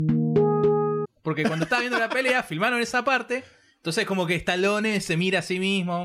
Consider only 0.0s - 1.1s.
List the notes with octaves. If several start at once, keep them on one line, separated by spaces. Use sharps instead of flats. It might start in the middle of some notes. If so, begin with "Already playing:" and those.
Already playing: D#3
A#3
G#4
G#4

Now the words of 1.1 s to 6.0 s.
Porque cuando estaba viendo la pelea, filmaron esa parte. Entonces como que Stallone se mira a sí mismo.